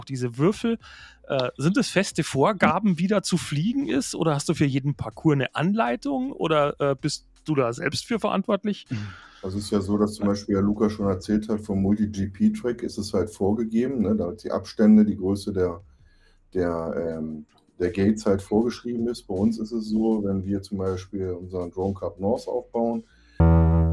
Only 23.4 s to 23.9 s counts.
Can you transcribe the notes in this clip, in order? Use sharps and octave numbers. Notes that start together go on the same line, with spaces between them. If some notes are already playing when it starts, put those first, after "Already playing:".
Already playing: E2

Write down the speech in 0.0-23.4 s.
diese Würfel. Äh, sind es feste Vorgaben, wie da zu fliegen ist, oder hast du für jeden Parcours eine Anleitung oder äh, du da selbst für verantwortlich? Also es ist ja so, dass zum Beispiel ja Luca schon erzählt hat, vom Multi-GP-Track ist es halt vorgegeben, ne, damit die Abstände, die Größe der, der, ähm, der Gates halt vorgeschrieben ist. Bei uns ist es so, wenn wir zum Beispiel unseren Drone Cup North aufbauen,